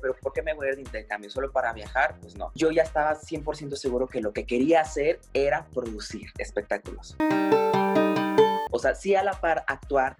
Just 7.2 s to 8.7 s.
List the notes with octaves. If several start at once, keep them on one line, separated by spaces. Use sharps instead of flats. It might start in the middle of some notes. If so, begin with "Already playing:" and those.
Already playing: D#4
G3
A4
G3
D#4
G3
A4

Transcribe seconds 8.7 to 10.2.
O sea, sí a la par actuar,